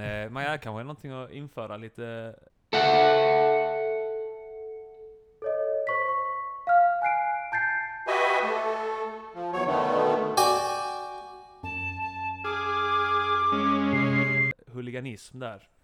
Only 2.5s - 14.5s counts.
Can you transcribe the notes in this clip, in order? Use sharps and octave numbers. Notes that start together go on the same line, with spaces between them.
A4 E5 F#5
A4 C#5 D#5
C5 C#6 B6
C#6
F5 F6
G#5 F#6 C7 D7
A5 G6 A6 C7
F#4 G4 B4 D#5 E5 G#5
A3 A4
F3
E2 F#3 C#5
B2 D3 D#3 A3 B3
F#4 D5 G5 G#5
F#2 A5
A5
G#4 D6 F6
G#3 C#4
C3 C7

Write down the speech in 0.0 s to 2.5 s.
eh, Man är kanske någonting att införa lite